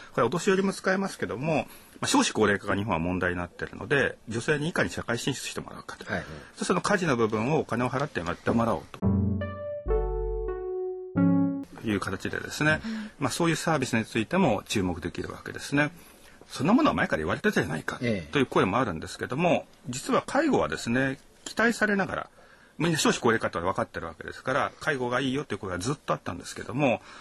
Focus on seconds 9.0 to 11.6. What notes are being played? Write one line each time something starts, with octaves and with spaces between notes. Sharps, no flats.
F#2 A#2 G3 A3
D5
G1 F#4 A4
F#4
G#2 F3 C#4